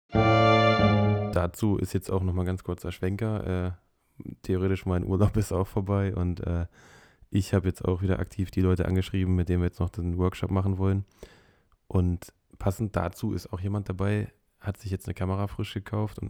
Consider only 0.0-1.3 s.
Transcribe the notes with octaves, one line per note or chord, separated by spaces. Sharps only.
A2 D5 F5
G#2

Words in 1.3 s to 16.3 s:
dazu ist jetzt auch nochmal ganz kurzer Schwenker. Äh, theoretisch mein Urlaub ist auch vorbei und äh, ich habe jetzt auch wieder aktiv die Leute angeschrieben, mit denen wir jetzt noch den Workshop machen wollen. Und passend dazu ist auch jemand dabei, hat sich jetzt eine Kamera frisch gekauft und